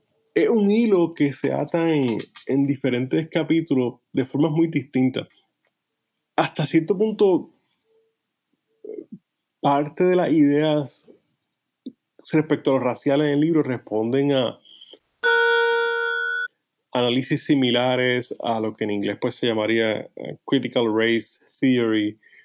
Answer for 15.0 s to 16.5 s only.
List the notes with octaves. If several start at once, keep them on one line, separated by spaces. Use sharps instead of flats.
A#4 F6 F#6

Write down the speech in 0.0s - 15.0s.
es un hilo que se ata en diferentes capítulos de formas muy distintas. Hasta cierto punto, parte de las ideas respecto a lo racial en el libro responden a